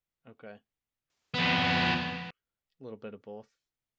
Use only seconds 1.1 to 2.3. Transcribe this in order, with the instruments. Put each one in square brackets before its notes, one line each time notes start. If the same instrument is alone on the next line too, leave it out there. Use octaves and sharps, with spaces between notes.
[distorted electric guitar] F2 B3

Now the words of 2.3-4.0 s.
A little bit of both.